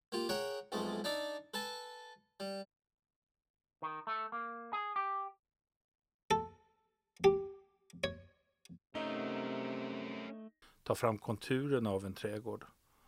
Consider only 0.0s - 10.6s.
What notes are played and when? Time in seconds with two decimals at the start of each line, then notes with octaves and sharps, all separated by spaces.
0.12 A#3 F4 G4
0.29 G#4 A#4 C#5 F#5 G5
0.72 B1 F2 G#3 A3
1.04 D4 D#4 D5 E5
1.54 A4 B4 G#5 A5
2.40 G3
3.82 D#3
4.07 A3
4.32 A#3
4.73 G#4
4.96 G4
6.31 A4
7.24 G4
8.04 C#5
8.95 C3 A3 C#4 D#4 A#4